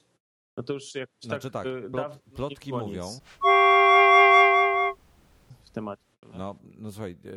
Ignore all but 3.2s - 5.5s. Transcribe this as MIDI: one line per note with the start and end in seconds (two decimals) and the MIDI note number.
3.43 4.89 67
3.43 4.89 77
3.43 4.89 85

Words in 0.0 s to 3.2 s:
no to już jakoś Znaczy tak, y, plot- dawno nie plotki mówią.